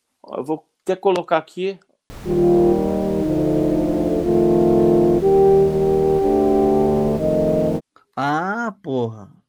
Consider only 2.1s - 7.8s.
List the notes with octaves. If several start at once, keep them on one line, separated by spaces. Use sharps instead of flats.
D#2 D#3 G3 F4
D#4
D2 D3 F3 A3
F2 D#3 A3 F4
D#2 D#3 G3 G4
G4
D2 D3 A3
F2 D#3 A3 D#5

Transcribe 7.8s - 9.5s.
Ah, porra.